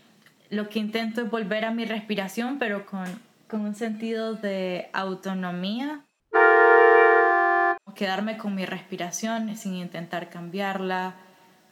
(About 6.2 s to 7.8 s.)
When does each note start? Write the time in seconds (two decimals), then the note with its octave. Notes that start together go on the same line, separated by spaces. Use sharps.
6.34 F4 G4 A4 A#4